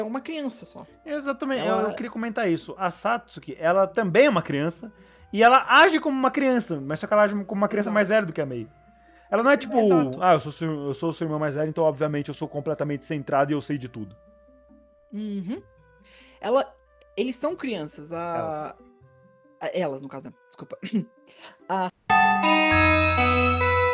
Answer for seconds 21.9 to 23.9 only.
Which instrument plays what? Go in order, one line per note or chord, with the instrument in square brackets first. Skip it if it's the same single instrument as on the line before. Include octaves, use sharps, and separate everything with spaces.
[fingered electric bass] G3 [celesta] F#5 G5 D#6 [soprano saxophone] A5
[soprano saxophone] D#4 [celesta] B5 F7
[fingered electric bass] F2 [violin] E6 [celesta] G#6
[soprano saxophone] B3
B4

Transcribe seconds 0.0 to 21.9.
uma criança só. Exatamente, Ela- eu queria comentar isso. A Satsuki, ela também é uma criança. E ela age como uma criança, mas só que ela age como uma criança Exato. mais velha do que a Mei. Ela não é tipo, Exato. ah, eu sou, seu, eu sou o seu irmão mais velho, então obviamente eu sou completamente centrado e eu sei de tudo. Uhum. Ela, eles são crianças. A, a- elas, no caso, né? desculpa. A